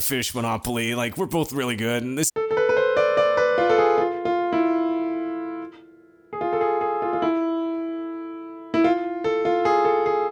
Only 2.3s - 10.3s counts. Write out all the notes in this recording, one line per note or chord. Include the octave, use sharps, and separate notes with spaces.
A4
A4
B4
B4
C5
D5
D5
B4
F4
A4
G#4
F4
F4
E4
G#4
F4
A4
G#4
G#4
F4
F4
E4
E4
F4
A4
F4
G#4
A4
G#4